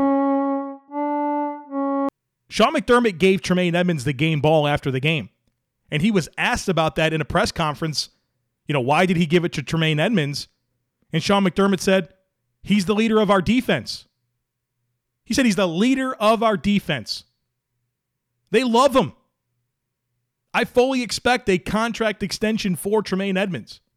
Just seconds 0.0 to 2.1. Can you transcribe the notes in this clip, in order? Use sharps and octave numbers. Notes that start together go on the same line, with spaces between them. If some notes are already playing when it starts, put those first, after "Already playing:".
Already playing: C#4
D4
C#4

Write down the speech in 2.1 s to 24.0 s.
Sean McDermott gave Tremaine Edmunds the game ball after the game. And he was asked about that in a press conference. You know, why did he give it to Tremaine Edmunds? And Sean McDermott said, he's the leader of our defense. He said he's the leader of our defense. They love him. I fully expect a contract extension for Tremaine Edmunds.